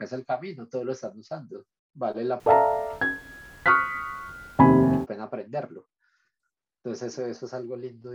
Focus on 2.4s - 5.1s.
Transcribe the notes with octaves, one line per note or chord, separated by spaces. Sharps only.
A4 D5 E5 F5 A5 A#5
G#6
C#6 D#6 F6 F#6 B6
F1 D#2 C3 G#5 B5